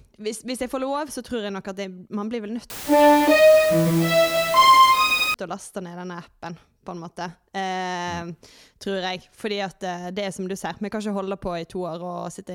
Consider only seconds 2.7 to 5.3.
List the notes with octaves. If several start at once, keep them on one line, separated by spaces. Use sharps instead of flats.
D4
D#5
E3
E5
C6
D#6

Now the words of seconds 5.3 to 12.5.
til å laste ned denne appen, på en måte. tror jeg. Fordi at det er som du ser, vi kan ikke holde på i to år og sitte